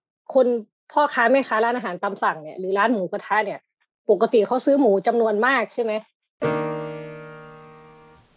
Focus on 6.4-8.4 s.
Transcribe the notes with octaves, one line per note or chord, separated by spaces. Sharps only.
D#3 A#3 D4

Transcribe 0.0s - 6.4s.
คนพ่อค้าแม่ค้าร้านอาหารตามสั่งเนี่ยหรือร้านหมูกระทะเนี่ยปกติเขาซื้อหมูจำนวนมากใช่ไหม